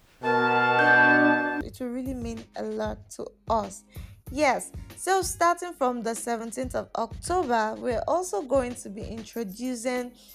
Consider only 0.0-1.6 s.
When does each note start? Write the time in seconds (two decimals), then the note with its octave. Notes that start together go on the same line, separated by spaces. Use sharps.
0.23 B2 A#4 A5
0.79 D4 G6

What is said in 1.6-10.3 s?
It will really mean a lot to us. Yes, so starting from the 17th of October, we're also going to be introducing